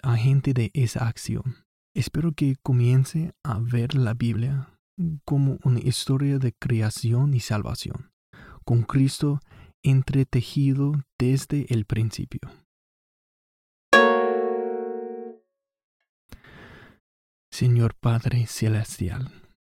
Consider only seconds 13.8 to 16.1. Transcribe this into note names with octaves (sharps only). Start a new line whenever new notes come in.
A3 A#3 F#4 C#5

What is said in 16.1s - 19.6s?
Señor Padre Celestial,